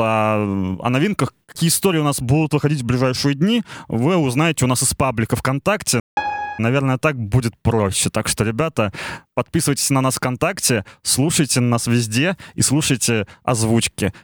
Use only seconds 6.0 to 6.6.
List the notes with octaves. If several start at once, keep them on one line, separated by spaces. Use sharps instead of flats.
G#5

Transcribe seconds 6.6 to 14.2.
Наверное, так будет проще. Так что, ребята, подписывайтесь на нас ВКонтакте, слушайте нас везде и слушайте озвучки.